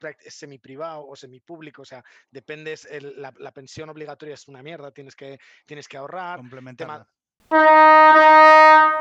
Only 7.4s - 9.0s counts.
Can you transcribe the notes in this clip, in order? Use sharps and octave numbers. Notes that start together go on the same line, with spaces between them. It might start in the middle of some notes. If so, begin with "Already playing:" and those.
D#4
D#4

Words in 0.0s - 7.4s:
semi privado o semi público, o sea, dependes, la, pensión obligatoria es una mierda, tienes que, tienes que ahorrar. Complementar.